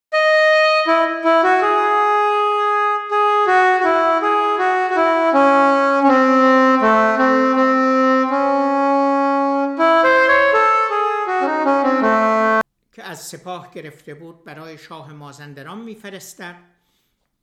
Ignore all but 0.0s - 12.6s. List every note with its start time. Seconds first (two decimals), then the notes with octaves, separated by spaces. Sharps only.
0.13 D#5
0.87 E4
1.24 E4
1.43 F#4
1.62 G#4
3.11 G#4
3.47 F#4
3.80 F#4
3.84 E4
4.22 G#4
4.59 F#4
4.90 F#4
4.96 E4
5.33 C#4
6.03 C#4
6.08 C4
6.82 A3
7.19 C4
7.56 C4
8.30 C#4
9.79 E4
10.04 C5
10.28 C#5
10.53 A4
10.90 G#4
11.27 F#4
11.41 C#4
11.46 D#4
11.65 C#4
11.83 C4
12.02 A3